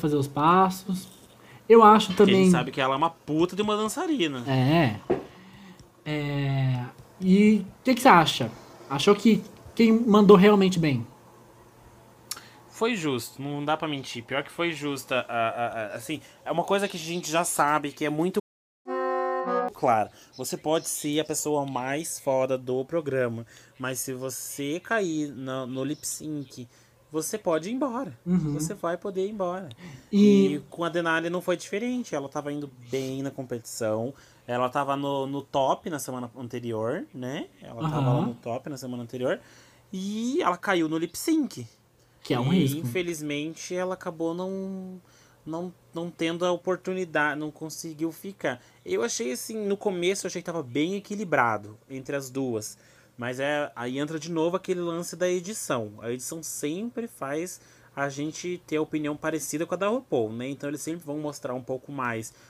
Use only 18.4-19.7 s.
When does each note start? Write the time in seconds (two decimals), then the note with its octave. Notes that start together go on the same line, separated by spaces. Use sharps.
18.88 C4 F#4
19.45 F#3 B3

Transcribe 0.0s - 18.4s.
fazer os passos. Eu acho Porque a também. gente sabe que ela é uma puta de uma dançarina. É. É. E o que, que você acha? Achou que quem mandou realmente bem? Foi justo, não dá pra mentir. Pior que foi justa. a- a- a- assim, é uma coisa que a gente já sabe, que é muito